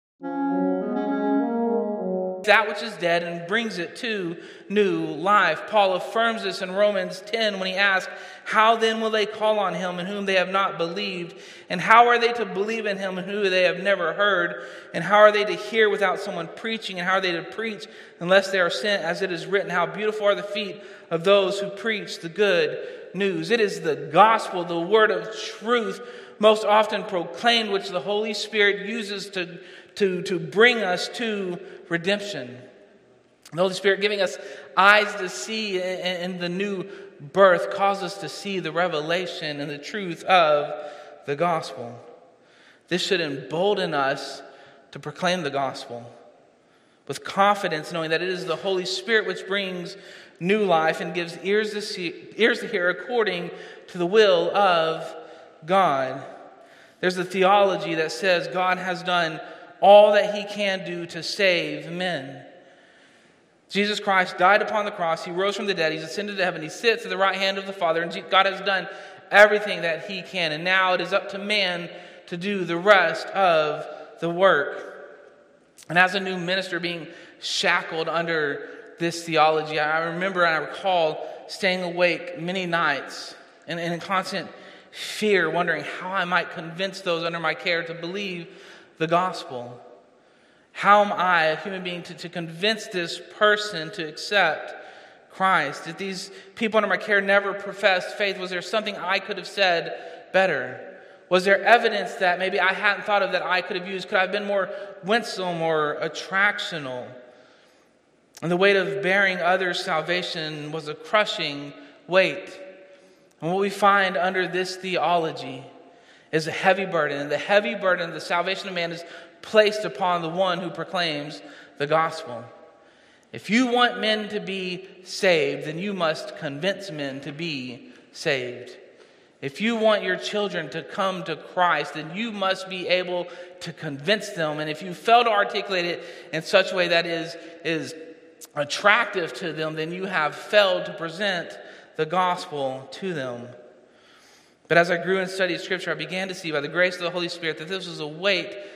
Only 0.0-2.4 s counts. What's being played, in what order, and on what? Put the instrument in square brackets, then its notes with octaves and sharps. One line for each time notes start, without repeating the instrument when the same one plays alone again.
[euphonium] F3 [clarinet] C#4
[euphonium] F#3
[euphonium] G#3 [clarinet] B3
[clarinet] C#4
[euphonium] G#3 [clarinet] C#4
[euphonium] A#3
G#3
F#3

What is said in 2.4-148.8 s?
that which is dead and brings it to new life. Paul affirms this in Romans 10 when he asks, How then will they call on him in whom they have not believed? And how are they to believe in him in whom they have never heard? And how are they to hear without someone preaching? And how are they to preach unless they are sent? As it is written, How beautiful are the feet of those who preach the good news. It is the gospel, the word of truth most often proclaimed, which the Holy Spirit uses to, to, to bring us to redemption. The Holy Spirit giving us eyes to see in the new birth causes us to see the revelation and the truth of the gospel. This should embolden us to proclaim the gospel with confidence, knowing that it is the Holy Spirit which brings new life and gives ears to, see, ears to hear according to the will of God. There's a theology that says God has done all that he can do to save men. Jesus Christ died upon the cross. He rose from the dead. He's ascended to heaven. He sits at the right hand of the Father. And God has done everything that he can. And now it is up to man to do the rest of the work. And as a new minister being shackled under this theology, I remember and I recall staying awake many nights and, in constant fear, wondering how I might convince those under my care to believe the gospel. How am I, a human being, to, to convince this person to accept Christ? Did these people under my care never profess faith? Was there something I could have said better? Was there evidence that maybe I hadn't thought of that I could have used? Could I have been more winsome or attractional? And the weight of bearing others' salvation was a crushing weight. And what we find under this theology is a heavy burden. And the heavy burden of the salvation of man is placed upon the one who proclaims the gospel. If you want men to be saved, then you must convince men to be saved. If you want your children to come to Christ, then you must be able to convince them. And if you fail to articulate it in such a way that is, is attractive to them, then you have failed to present the gospel to them. But as I grew and studied Scripture, I began to see by the grace of the Holy Spirit that this was a weight